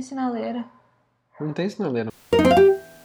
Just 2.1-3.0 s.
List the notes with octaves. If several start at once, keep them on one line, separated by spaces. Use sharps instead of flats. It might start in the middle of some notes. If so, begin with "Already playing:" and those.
A#4
D#4
C4
F5
G4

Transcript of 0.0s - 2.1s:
sinaleira? Não tem sinaleira,